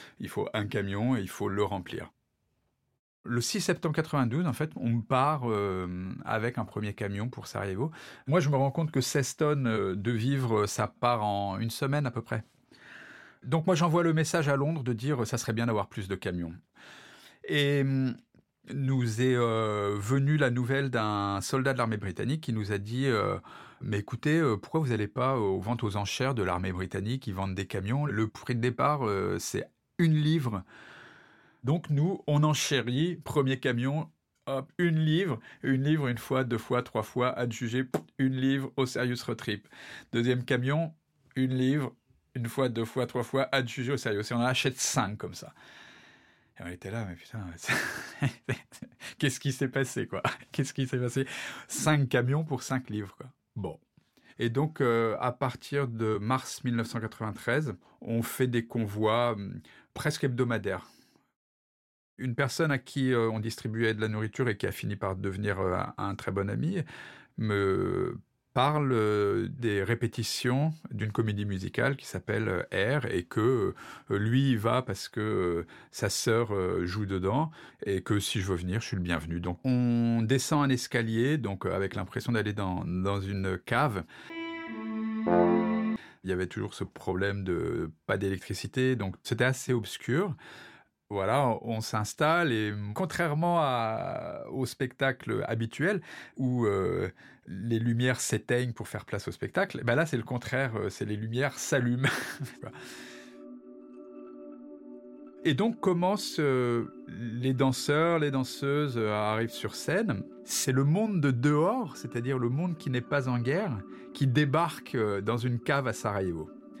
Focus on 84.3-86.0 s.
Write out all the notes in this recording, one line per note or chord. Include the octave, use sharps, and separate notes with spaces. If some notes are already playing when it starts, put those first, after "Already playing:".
Already playing: E4
A3
F2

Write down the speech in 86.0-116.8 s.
Il y avait toujours ce problème de pas d'électricité, donc c'était assez obscur voilà, on s'installe et contrairement au spectacle habituel où euh, les lumières s'éteignent pour faire place au spectacle, ben là c'est le contraire, euh, c'est les lumières s'allument. et donc commencent euh, les danseurs, les danseuses arrivent sur scène? C'est le monde de dehors, c'est-à-dire le monde qui n'est pas en guerre, qui débarque dans une cave à Sarajevo.